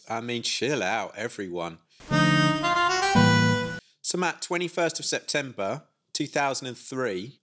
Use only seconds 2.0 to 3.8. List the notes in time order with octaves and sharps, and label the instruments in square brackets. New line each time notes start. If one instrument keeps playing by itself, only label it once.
[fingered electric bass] D3 F3 A3 D4 [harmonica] D#4
[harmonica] F4
F4
F#4
G4
[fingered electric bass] A2 E3 G3 A#3 [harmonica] B4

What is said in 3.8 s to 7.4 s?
So, Matt, 21st of September, 2003.